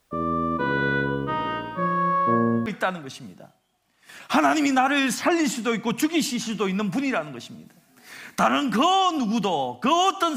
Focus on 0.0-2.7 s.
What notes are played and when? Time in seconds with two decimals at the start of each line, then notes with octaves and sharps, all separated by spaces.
0.12 E2 D5
0.59 C#2 B4
1.27 A#1 D#4
1.77 F3 C#5
2.27 A#2